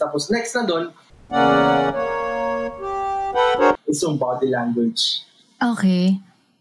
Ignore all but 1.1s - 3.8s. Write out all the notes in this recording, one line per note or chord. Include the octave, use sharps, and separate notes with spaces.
E2 C#3 A#3 C#4 D5 F#5
A#3 C#5
G4
A4 B4 F#5 G5
D4 F#4 G#4 A#4 C5 C#5